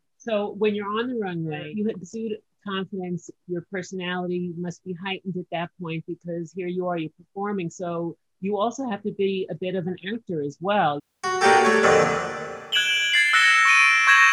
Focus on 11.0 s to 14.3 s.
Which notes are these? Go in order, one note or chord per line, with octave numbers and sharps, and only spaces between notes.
F#4
A#3 D4 D#4 F#4 G4 A4
A3 C#5
F2 A#2 D3 D#3
F#6 G#6 D7 E7 F#7 G7
G#6 A6 C7 F#7
E6 F#6 A#6 C#7 E7 G7
C#6 D7 D#7
C#6 G6 G#6 A#6 E7 F#7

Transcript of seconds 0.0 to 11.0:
So when you're on the runway, you exude confidence, your personality must be heightened at that point because here you are, you're performing. So you also have to be a bit of an actor as well.